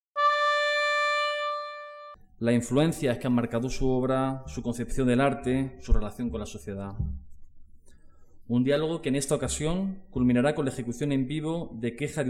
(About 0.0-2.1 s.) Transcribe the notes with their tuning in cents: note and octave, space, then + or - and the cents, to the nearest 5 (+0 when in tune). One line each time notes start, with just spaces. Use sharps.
D5 +5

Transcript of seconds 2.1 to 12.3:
la influencia que han marcado su obra, su concepción del arte, su relación con la sociedad. Un diálogo que en esta ocasión culminará con la ejecución en vivo de Queja de